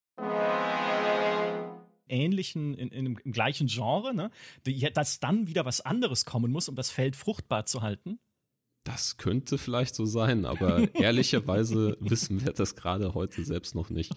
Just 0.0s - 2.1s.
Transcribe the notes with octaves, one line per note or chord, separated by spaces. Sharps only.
D#3 F3 G#3 B3 C4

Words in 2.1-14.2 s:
ähnlichen, in, in, im gleichen Genre, ne, dass dann wieder was anderes kommen muss, um das Feld fruchtbar zu halten? Das könnte vielleicht so sein, aber ehrlicherweise wissen wir das gerade heute selbst noch nicht.